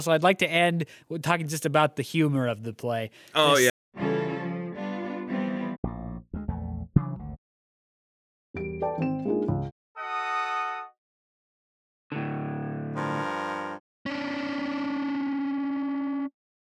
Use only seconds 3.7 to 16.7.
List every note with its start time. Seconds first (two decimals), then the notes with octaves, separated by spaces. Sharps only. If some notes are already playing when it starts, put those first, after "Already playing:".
3.95 C#3 E3 G3 C#4 F4 A4
4.39 F3
4.76 G3 B3 D4 F4
5.27 E3 F3 G3 B3 C4
5.83 A#1 A2
6.33 D2 G#3
6.48 A#1 E2 A3
6.96 C3 E3 F#3 D4
7.19 G#1 D2 D3
8.54 E1 G3 D7
8.81 A4 B4 D5 G5 A5
8.98 G#1 C4 C5 E7
9.25 G#3 A#3 D4 D#4 F4 G#4
9.48 C#2
9.98 F#4 A4 D#5 F#5 D#6
12.12 A2 D3
12.96 G2 F3 A#4
14.06 C#4 D4